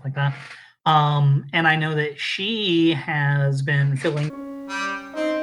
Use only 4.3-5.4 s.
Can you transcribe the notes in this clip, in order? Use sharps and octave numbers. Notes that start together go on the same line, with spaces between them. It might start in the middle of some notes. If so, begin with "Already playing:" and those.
Already playing: C#4
G3
C4 D#4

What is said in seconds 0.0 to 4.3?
like that. Um, and I know that she has been filling